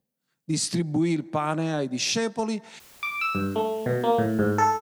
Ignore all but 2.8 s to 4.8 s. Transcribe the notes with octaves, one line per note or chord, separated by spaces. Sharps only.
D6
E6
G2
A3
B2
A#3
A2
G#2
A4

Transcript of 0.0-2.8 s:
distribuì il pane ai discepoli,